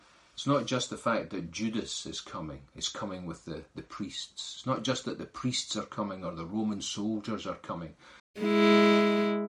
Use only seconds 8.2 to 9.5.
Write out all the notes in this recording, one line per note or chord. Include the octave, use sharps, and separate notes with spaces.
G#3 E4